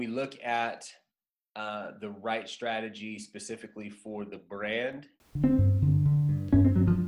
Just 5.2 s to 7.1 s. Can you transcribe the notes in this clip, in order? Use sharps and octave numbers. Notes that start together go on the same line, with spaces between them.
D3
C4
G2
D3
D3
G2
G2 C#4
C4
G2 F#3
F3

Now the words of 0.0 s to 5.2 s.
we look at uh, the right strategy specifically for the brand